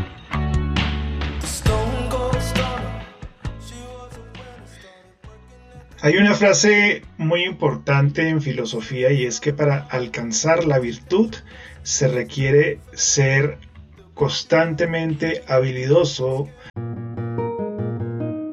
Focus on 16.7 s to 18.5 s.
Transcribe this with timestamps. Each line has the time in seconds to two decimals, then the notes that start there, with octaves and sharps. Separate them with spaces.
16.76 A#2
16.96 A#2
17.17 A#2
17.38 A#4
17.59 G#3
17.78 A#2
18.00 A#2
18.20 D#4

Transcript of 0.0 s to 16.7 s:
Hay una frase muy importante en filosofía y es que para alcanzar la virtud se requiere ser constantemente habilidoso